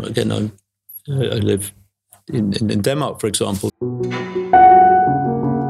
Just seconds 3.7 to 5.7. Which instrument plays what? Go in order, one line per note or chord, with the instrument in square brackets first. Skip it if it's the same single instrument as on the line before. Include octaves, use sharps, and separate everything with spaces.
[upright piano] B2
F#3
F#3
F#3
[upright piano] F4 [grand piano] F#5
[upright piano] F#3
F#3
C#3
A#3
C#3